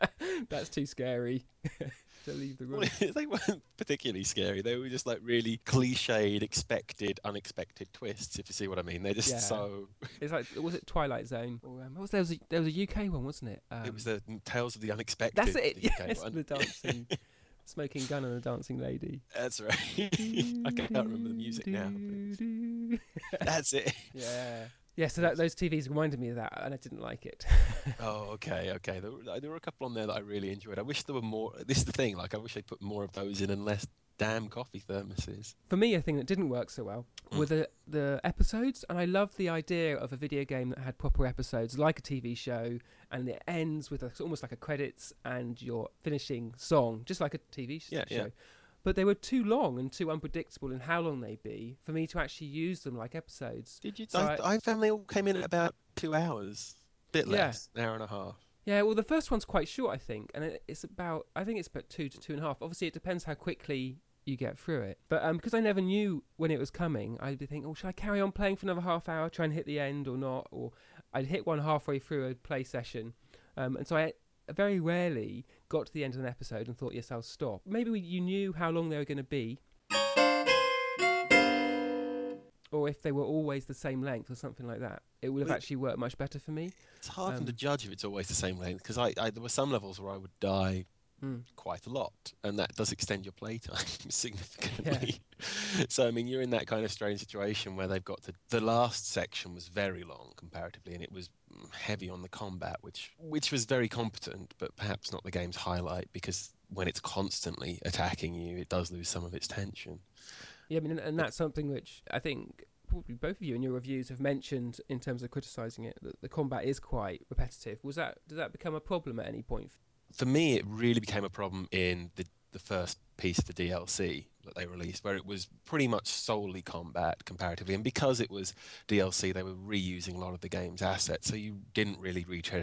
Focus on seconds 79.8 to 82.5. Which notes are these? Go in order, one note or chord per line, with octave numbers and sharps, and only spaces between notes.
C#5 G5 G#5 A#5 D#6
D4 C5 F5 F#5
B4 C5 G#5 C6
F#4 F5
G2 B3 A#4 C5 F5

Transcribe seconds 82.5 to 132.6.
Or if they were always the same length or something like that, it would have Well, actually worked much better for me. It's hard Um, to judge if it's always the same length because I, I there were some levels where I would die Mm. quite a lot, and that does extend your playtime significantly. So I mean, you're in that kind of strange situation where they've got to. The last section was very long comparatively, and it was heavy on the combat, which which was very competent, but perhaps not the game's highlight because when it's constantly attacking you, it does lose some of its tension. Yeah, I mean, and, that's something which I think probably both of you in your reviews have mentioned in terms of criticising it. That the combat is quite repetitive. Was that did that become a problem at any point? for me, it really became a problem in the the first piece of the DLC that they released, where it was pretty much solely combat comparatively, and because it was DLC, they were reusing a lot of the game's assets, so you didn't really retread